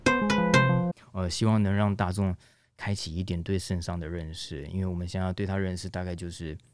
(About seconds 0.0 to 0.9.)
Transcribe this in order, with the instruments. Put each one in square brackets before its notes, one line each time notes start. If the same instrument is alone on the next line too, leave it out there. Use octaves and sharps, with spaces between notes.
[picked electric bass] B3 [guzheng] C5
[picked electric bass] G#3
[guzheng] B4
[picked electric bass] F3
[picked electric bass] C3 [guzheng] C5
[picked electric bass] F3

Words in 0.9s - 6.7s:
呃希望能让大众开启一点对圣上的认识，因为我们现在对他认识大概就是